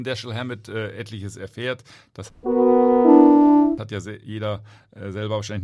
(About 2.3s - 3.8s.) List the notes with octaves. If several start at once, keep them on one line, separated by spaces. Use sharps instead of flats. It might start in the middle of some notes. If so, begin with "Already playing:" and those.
B3 F#4 A#4
D4 E4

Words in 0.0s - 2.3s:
Dashiell Hammett äh, etliches erfährt. Das